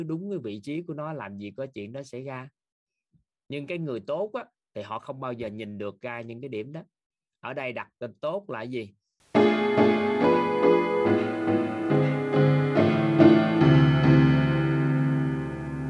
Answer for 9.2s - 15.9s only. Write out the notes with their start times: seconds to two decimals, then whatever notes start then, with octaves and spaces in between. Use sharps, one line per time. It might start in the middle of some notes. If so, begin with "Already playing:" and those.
9.34 B2 A3 D4 F4 G#4
9.77 B2 A3 D4 F4 G#4
10.20 F3 B3 D4 G#4 B4
10.63 F3 B3 D4 G#4 B4
11.05 A2 G#3 B3 F4
11.47 A2 G#3 B3 F4
11.90 D3 G#3 C4 G#4
12.33 D3 G#3 C4 G#4
12.75 A2 E3 A3 D4 F4
13.18 A2 E3 A3 D4 F4
13.61 D2 C3 E3
14.03 D2 C3 E3